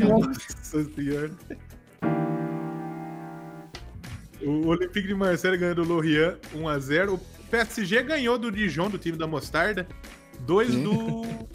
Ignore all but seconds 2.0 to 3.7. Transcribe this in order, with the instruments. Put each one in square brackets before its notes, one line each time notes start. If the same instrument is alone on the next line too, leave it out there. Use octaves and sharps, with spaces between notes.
[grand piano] D#3 E3 A#3 D4 G4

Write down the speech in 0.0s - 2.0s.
Nossa senhora.